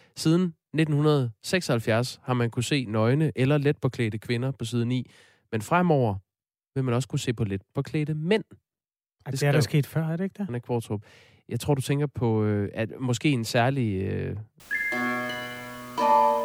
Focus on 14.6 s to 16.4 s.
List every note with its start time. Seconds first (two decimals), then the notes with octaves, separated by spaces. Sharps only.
14.71 G#6 A6 C7
14.92 B2
15.29 B5
15.98 A#3 D5 D#5 A5 B5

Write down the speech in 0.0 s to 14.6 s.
Siden 1976 har man kunne se nøgne eller let påklædte kvinder på side 9, men fremover vil man også kunne se på let påklædte mænd. Det, det er der sket før, er det ikke det? Anna Kvartrup. Jeg tror, du tænker på øh, at måske en særlig øh,